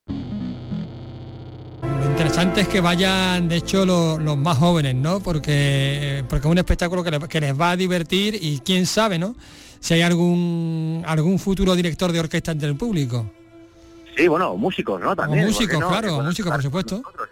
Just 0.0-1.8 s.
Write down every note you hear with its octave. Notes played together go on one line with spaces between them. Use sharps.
F#1 E2 B2 G#3 C#4
G#3
F#3 B3
E3 G#3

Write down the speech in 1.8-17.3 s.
lo interesante es que vayan, de hecho, los, más jóvenes, ¿no? Porque, porque es un espectáculo que, les va a divertir y quién sabe, ¿no? Si hay algún algún futuro director de orquesta entre el público. Sí, bueno, músicos, ¿no? También. músicos, claro, músicos, por supuesto.